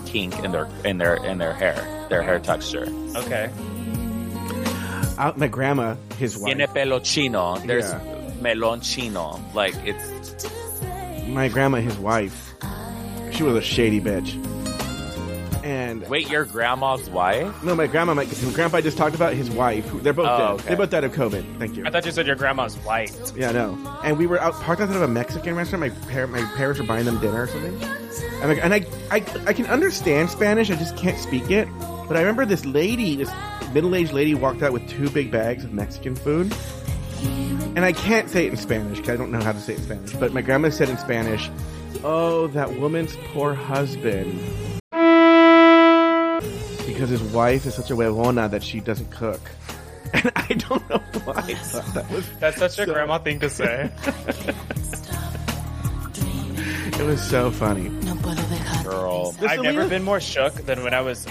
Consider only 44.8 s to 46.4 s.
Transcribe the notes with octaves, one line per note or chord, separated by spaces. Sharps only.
E4